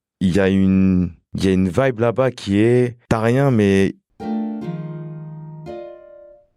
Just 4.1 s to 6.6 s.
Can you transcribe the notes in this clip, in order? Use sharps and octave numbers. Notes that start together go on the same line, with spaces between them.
A3 D4 F4 A#4 G5
D#3 F3 G#3 D#4 F4
F4 D5 D#5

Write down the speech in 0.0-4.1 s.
il y a une, il y a une vibe là-bas qui est, t'as rien, mais,